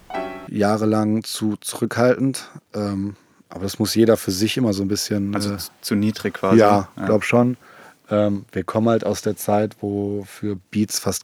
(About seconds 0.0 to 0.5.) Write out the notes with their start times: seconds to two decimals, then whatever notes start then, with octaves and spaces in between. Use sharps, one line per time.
0.10 F#5
0.14 G2 F#3 C#4 E5 G5